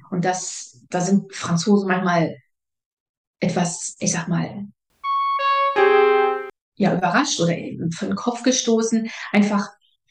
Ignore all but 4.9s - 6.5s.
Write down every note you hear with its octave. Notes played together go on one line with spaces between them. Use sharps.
C#6
C#5
C4 G4 G#4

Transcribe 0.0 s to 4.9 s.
Und das, da sind Franzosen manchmal etwas, ich sag mal,